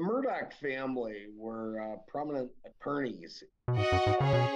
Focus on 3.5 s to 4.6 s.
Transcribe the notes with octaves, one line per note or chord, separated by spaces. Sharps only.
B2
G#2 F#4 D#5 F#5
F#2
G#2
C#3 C#4 G#4 C#5
B2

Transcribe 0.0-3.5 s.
Murdaugh family were uh, prominent attorneys